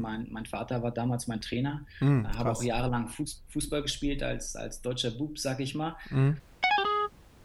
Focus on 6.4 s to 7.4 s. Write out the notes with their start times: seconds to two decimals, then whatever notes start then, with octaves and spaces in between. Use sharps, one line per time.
6.64 F#5
6.71 G#5
6.78 G4
6.85 G#4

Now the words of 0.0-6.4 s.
Mein, mein Vater war damals mein Trainer. Mm, habe auch jahrelang Fuß, Fußball gespielt als, als deutscher Bub, sag ich mal. Mm.